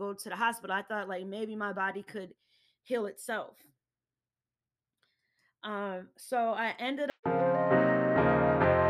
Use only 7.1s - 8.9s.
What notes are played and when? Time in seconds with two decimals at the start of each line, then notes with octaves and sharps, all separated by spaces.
7.25 C#3 F3 C4 F4 A#4
7.40 C5
7.55 D#5
7.70 C3 F#3 A#3 D#4 F#4
8.15 D#2 C#3 F3 A#3 D#4
8.60 F2 C3 F3 C4 D#5 F5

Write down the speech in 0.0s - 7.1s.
go to the hospital. I thought like maybe my body could heal itself um, so I ended